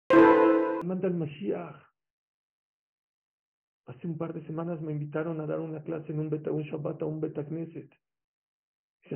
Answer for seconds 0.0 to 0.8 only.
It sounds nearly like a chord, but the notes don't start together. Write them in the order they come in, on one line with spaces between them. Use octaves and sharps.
C5 E4 A4 B4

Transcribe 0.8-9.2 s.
manda el Mashiach. Hace un par de semanas me invitaron a dar una clase en un, beta, un Shabbat a un Beta Knesset. Se